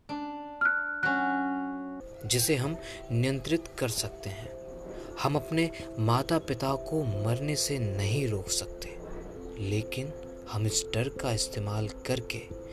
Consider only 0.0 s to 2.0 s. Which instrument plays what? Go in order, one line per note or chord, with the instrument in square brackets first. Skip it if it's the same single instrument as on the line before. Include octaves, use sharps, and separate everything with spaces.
[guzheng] D4
[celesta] F6 F#6
[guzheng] F#3 C#4 [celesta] F#6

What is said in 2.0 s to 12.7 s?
जिसे हम नियंत्रित कर सकते हैं। हम अपने माता पिता को मरने से नहीं रोक सकते लेकिन हम इस डर का इस्तेमाल करके